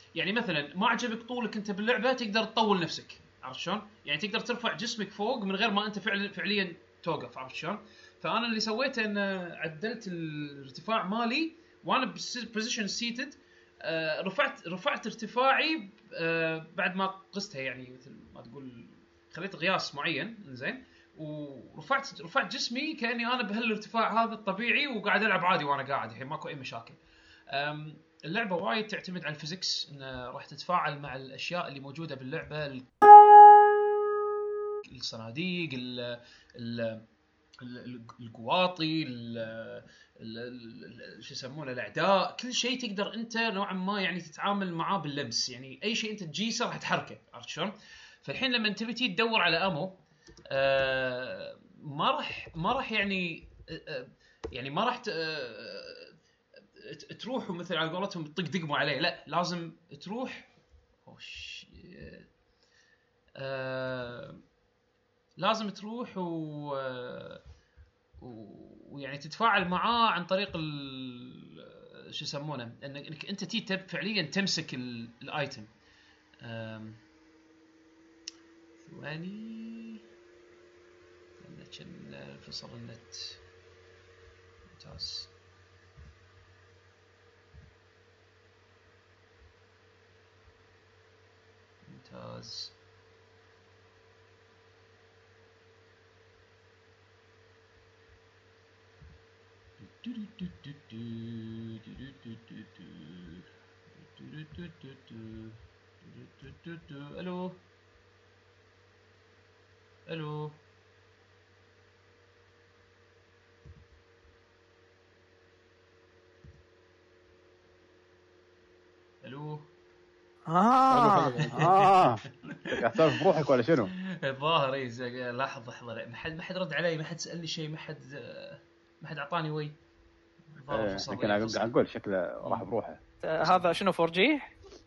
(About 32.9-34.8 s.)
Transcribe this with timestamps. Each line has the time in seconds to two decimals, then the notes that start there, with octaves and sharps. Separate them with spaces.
33.02 G#4 G#5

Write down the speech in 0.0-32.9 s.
يعني مثلا ما عجبك طولك أنت باللعبة تقدر تطول نفسك عرفت شلون؟ يعني تقدر ترفع جسمك فوق من غير ما أنت فعلا فعليا توقف عرفت شلون؟ فأنا اللي سويته إن عدلت الارتفاع مالي وأنا position seated رفعت رفعت ارتفاعي آه، بعد ما قستها يعني مثل ما تقول خليت قياس معين زين ورفعت رفعت جسمي كأني أنا بهالارتفاع هذا الطبيعي وقاعد ألعب عادي وأنا قاعد الحين ماكو أي مشاكل. اللعبة وايد تعتمد على ال physics انه راح تتفاعل مع الأشياء اللي موجودة باللعبة ال-